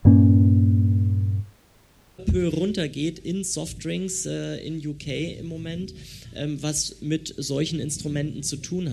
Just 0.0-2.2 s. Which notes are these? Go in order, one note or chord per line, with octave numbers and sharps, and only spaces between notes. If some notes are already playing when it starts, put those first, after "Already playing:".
G2 A#2 A#3 C#4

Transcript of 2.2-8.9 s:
peu runtergeht in Softdrinks äh, in UK im Moment ähm, was mit solchen Instrumenten zu tun